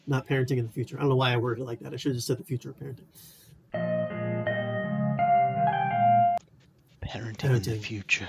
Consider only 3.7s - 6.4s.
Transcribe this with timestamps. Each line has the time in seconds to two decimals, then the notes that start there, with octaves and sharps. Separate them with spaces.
3.74 A#2 F3 D#5
4.10 A#2 F3 G#3
4.46 A#2 G3 D#5
4.83 C#3 F3 G#3
5.19 C3 G3 F5
5.54 C3 D#3 G3
5.67 G#5
5.73 G5
5.91 A#2 G#3 F5